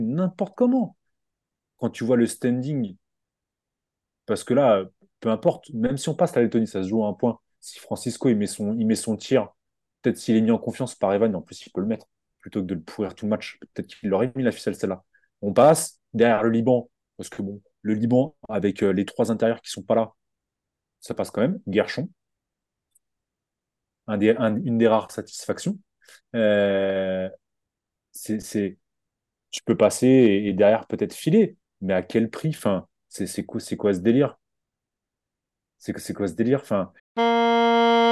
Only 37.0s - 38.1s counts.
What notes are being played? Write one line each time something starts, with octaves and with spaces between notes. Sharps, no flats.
A#3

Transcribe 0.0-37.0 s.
n'importe comment. Quand tu vois le standing, parce que là, peu importe, même si on passe la Lettonie, ça se joue à un point. Si Francisco il met son, il met son tir, peut-être s'il est mis en confiance par Evan, en plus il peut le mettre, plutôt que de le pourrir tout le match, peut-être qu'il aurait mis la ficelle celle-là. On passe derrière le Liban, parce que bon, le Liban, avec euh, les trois intérieurs qui sont pas là, ça passe quand même. Gershon, un des, un, une des rares satisfactions. Euh, c'est, tu peux passer et, et derrière peut-être filer, mais à quel prix? Enfin, c'est quoi, c'est quoi ce délire? C'est c'est quoi ce délire? Enfin,